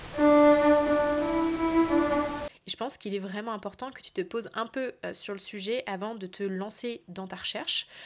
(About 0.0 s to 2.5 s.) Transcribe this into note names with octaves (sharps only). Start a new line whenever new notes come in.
D4
D4
E4
E4
D4